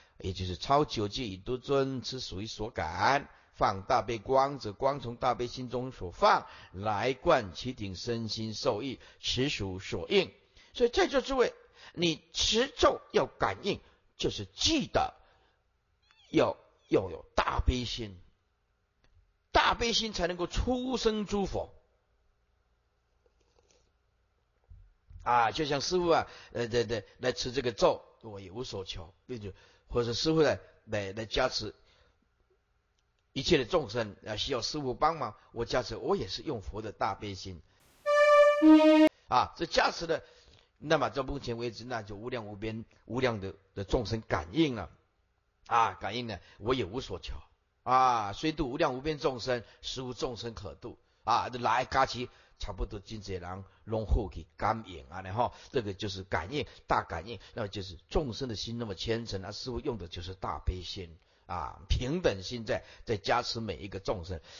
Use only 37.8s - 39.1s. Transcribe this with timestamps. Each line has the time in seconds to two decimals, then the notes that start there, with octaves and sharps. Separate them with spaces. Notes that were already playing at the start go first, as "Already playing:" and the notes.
38.04 D5
38.61 D#4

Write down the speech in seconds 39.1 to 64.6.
啊，这加持的，那么到目前为止，那就无量无边无量的的众生感应了啊，感应了，我也无所求啊，虽度无量无边众生，实无众生可度啊，来加持。差不多金贼人拢后去感应啊，然后这个就是感应大感应，那么就是众生的心那么虔诚啊，师傅用的就是大悲心啊，平等心在在加持每一个众生。